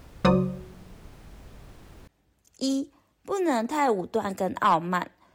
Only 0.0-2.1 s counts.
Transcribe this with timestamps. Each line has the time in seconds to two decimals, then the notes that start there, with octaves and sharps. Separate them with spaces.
0.24 C#2 F#3 C5 D5 D#6